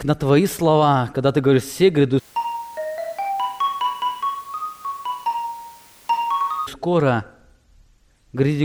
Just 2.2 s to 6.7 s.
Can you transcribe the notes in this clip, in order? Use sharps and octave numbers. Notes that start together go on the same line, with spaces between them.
A#5
D#5
E5
G5
B5
C#6
B5
B5
C#6
D#6
C#6
B5
A#5
A#5
C#6
C#6
D#6